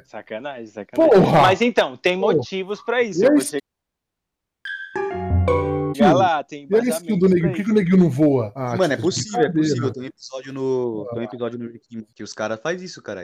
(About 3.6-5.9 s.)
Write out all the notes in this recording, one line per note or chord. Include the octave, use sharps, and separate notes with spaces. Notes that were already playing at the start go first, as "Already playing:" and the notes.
G6 G#6
F#4 G4 G#5
F#2 F#4 F5
F2
D3 G4 B4 C#6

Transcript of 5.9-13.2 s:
chegar lá, tem E a skill do embasamento neguinho? Por que, que o neguinho não voa? Ah, Mano, é tipo, possível, é possível. Tem um episódio no. Tem um episódio no Rick Morty que os caras fazem isso, cara.